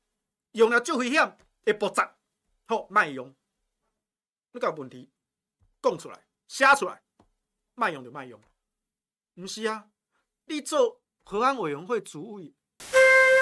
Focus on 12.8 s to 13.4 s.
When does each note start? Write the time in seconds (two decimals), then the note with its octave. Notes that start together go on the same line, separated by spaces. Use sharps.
12.94 C5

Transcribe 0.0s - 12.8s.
用了就危险，会爆炸，好，卖用。你个问题讲出来，写出来，卖用就卖用。不是啊，你做核安委员会主委，